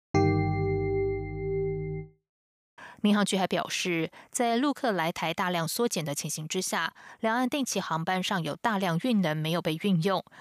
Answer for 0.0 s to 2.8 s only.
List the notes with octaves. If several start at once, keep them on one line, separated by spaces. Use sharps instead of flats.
G1 D#3 G4 C7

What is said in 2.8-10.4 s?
民航局还表示，在陆客来台大量缩减的情形之下，两岸定期航班上有大量运能没有被运用。